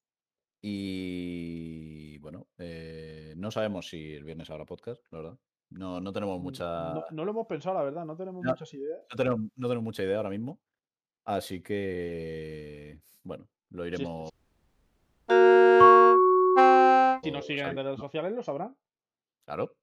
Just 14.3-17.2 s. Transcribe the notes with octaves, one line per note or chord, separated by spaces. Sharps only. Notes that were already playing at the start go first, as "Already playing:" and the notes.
A#3 F#4
C#6
C4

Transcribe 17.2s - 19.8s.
Si, nos siguen en redes sociales, lo sabrán. Claro.